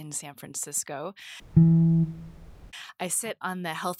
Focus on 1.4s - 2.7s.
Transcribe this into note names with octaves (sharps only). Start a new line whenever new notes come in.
E3